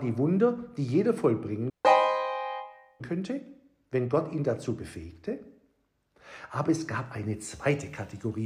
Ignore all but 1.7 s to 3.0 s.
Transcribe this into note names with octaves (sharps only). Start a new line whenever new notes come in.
C5 D#5 G5 G#5 B5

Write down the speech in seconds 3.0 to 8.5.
könnte, wenn Gott ihn dazu befähigte. Aber es gab eine zweite Kategorie